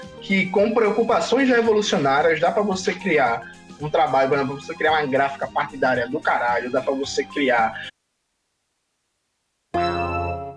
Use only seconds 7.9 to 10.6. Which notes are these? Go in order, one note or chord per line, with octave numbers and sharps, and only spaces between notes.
F2 C#3 F4 E6